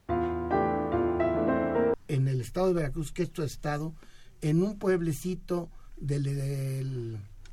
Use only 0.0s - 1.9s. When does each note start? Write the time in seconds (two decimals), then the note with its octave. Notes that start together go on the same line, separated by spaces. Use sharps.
0.09 E2 F4 F5
0.51 E3 A3 D4 G4 G5
0.92 E2 F4 F5
1.20 E4 E5
1.34 E3 A3 D4
1.47 C4 C5
1.75 A#3 A#4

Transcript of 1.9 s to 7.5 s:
en el estado de Veracruz, que es tu estado, en un pueblecito del